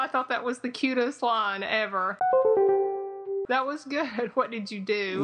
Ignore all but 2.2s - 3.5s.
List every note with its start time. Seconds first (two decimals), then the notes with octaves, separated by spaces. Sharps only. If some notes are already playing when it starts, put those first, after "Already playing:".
2.21 F#5
2.33 C5
2.45 A4
2.57 G4
2.69 G4